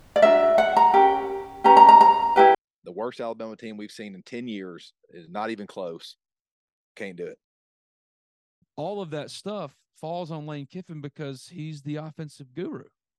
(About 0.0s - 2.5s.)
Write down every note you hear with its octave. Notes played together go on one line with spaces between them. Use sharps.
D5
D4 F#4 A#4 E5
F#5
A#5
C#4 G4 A#4
C#4 G4 B4 A#5
A#5
A#5
A#5
E4 G4 B4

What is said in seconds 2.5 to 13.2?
The worst Alabama team we've seen in ten years is not even close. Can't do it. All of that stuff falls on Lane Kiffin because he's the offensive guru.